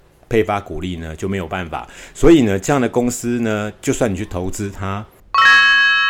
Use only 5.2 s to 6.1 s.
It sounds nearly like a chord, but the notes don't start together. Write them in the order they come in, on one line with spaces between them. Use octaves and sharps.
C#6 E6 A#6 G#6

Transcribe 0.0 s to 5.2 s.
配发股利呢？就没有办法。所以呢，这样的公司呢，就算你去投资它。